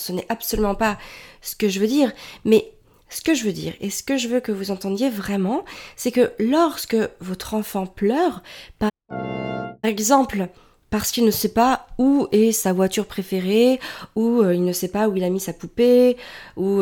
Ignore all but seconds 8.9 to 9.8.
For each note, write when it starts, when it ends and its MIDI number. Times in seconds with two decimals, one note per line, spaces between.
9.11 9.70 36
9.11 9.70 46
9.11 9.70 57
9.11 9.70 77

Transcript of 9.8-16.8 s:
exemple, parce qu'il ne sait pas où est sa voiture préférée, ou euh, il ne sait pas où il a mis sa poupée, ou